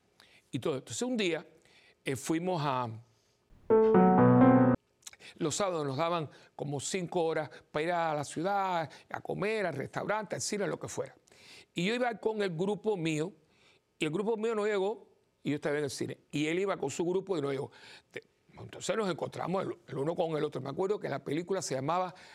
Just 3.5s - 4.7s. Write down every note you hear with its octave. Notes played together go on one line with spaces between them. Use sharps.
A3
F#3
B2
C4